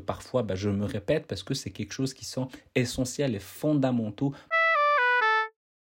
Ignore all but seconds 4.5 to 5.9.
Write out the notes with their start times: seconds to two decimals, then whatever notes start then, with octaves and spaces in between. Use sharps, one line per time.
4.52 E5
4.75 D5
4.98 B4
5.21 A4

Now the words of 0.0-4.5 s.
parfois, ben, je me répète, parce que c'est quelque chose qui sont essentiels et fondamentaux